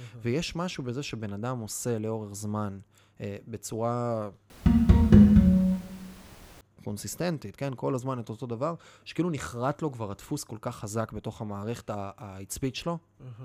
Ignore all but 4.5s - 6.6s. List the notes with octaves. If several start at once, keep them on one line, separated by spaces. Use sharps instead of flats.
A#3
A#3
G#3
F#3